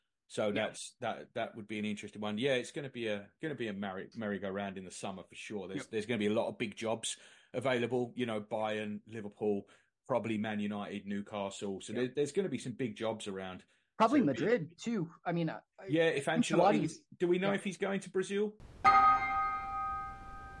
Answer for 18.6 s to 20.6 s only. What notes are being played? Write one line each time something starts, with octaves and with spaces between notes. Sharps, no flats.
G5 D#6 C7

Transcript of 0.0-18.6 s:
So yeah. that's that that would be an interesting one. Yeah, it's going to be a going to be a merry merry-go-round in the summer for sure. There's yep. there's going to be a lot of big jobs available. You know, Bayern, Liverpool, probably Man United, Newcastle. So there, there's going to be some big jobs around. Probably so Madrid too. I mean, yeah. If Ancelotti, do we know yeah. if he's going to Brazil?